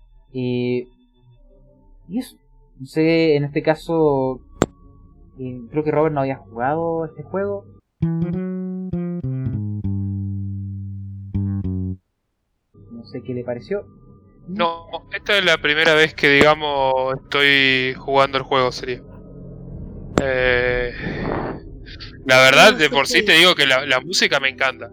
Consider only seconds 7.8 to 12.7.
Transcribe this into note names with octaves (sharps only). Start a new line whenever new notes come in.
E3
F3
F#3
F3
C3
A2
G#2
G2
G2
F#2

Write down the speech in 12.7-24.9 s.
No sé qué le pareció. No, esta es la primera vez que, digamos, estoy jugando el juego, sería. Eh, la verdad, de por sí te digo que la, música me encanta.